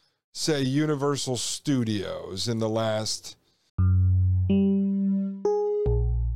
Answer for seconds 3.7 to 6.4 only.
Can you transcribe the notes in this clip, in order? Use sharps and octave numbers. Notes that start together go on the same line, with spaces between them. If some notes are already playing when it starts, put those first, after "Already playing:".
F#2
G3
G#4
A#1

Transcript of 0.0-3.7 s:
say, Universal Studios in the last,